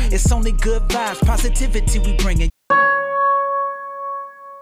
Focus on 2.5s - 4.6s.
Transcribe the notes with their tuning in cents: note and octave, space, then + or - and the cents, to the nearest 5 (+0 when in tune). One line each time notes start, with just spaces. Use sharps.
C#5 +5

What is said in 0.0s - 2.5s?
It's only good vibes, positivity we bringing.